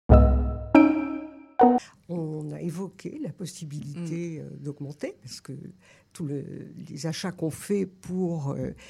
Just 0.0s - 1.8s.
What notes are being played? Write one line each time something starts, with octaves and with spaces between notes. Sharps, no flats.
C2 G#2 G#3 B3 D#5 E6
C#4 D#4 E6 G6 D7
B3 A#4 F#5